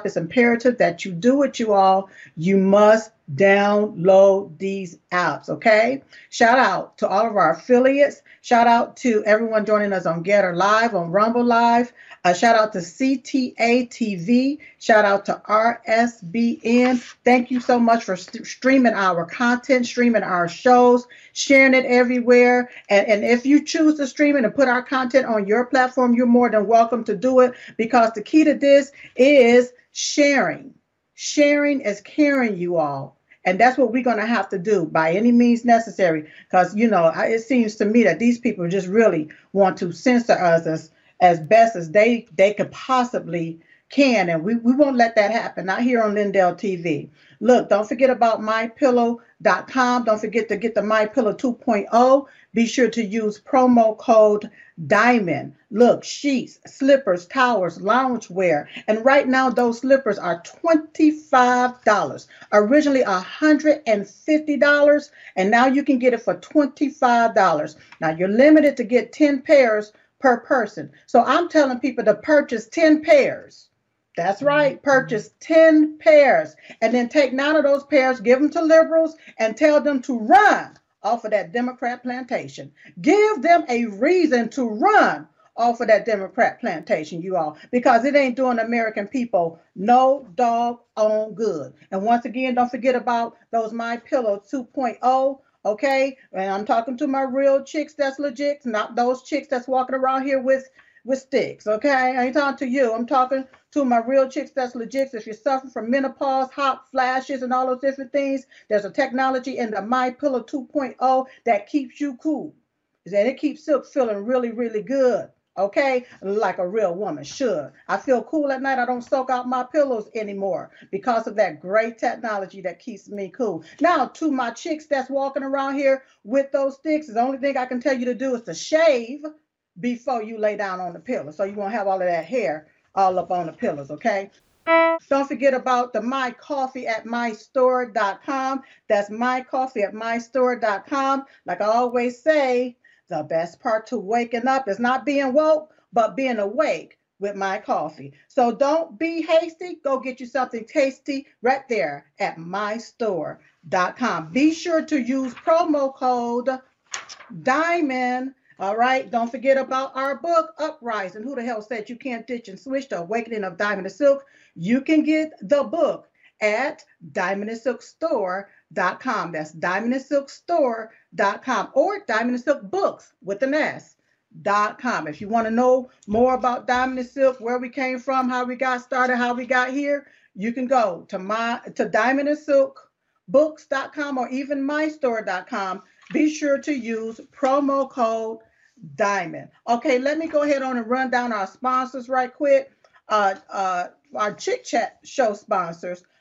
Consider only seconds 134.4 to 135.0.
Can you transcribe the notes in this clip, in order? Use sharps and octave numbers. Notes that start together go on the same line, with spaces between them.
E4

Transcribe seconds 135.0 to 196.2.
Don't forget about the My Coffee at mystore.com. That's My Coffee at mystore.com. Like I always say, the best part to waking up is not being woke, but being awake with my coffee. So don't be hasty. Go get you something tasty right there at mystore.com. Be sure to use promo code DIAMOND all right. Don't forget about our book, Uprising. Who the hell said you can't ditch and switch the awakening of diamond and silk? You can get the book at diamondandsilkstore.com. That's diamondandsilkstore.com or Diamond and Silk Books with an S. Dot com. If you want to know more about Diamond and Silk, where we came from, how we got started, how we got here, you can go to my to Diamond and Silk Books.com or even mystore.com. Be sure to use promo code Diamond. Okay, let me go ahead on and run down our sponsors right quick. Uh, uh, our Chit Chat show sponsors.